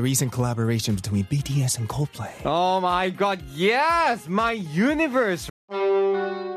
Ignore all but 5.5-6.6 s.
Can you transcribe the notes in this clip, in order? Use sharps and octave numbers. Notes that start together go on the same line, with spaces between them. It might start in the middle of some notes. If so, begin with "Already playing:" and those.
G3
F#4